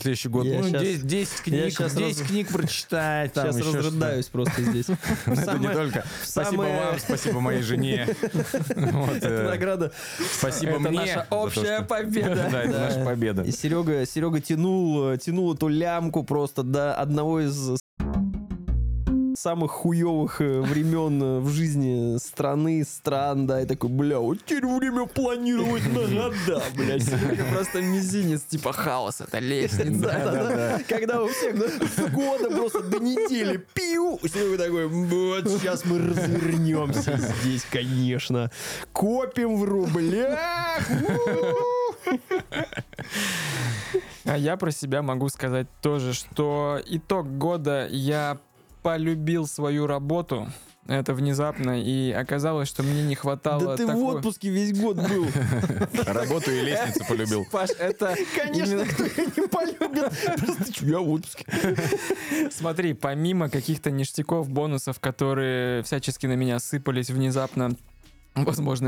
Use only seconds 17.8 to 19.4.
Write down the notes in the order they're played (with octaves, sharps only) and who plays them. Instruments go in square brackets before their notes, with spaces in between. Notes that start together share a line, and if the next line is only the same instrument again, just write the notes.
[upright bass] C#2
G3
G#3
F3
A#1
C4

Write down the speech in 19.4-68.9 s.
самых хуевых э, времен э, в жизни страны, стран, да, и такой, бля, вот теперь время планировать на года, бля. Серега просто мизинец, типа хаос, это лестница. Когда у всех с года просто до недели пиу, Серега такой, вот сейчас мы развернемся здесь, конечно. Копим в рублях. у-у-у». А я про себя могу сказать тоже, что итог года я полюбил свою работу. Это внезапно, и оказалось, что мне не хватало Да ты в такой- отпуске весь год был. Работу и лестницу полюбил. Паш, это Конечно, кто не полюбит. Просто я в отпуске. Смотри, помимо каких-то ништяков, бонусов, которые всячески на меня сыпались внезапно, возможно,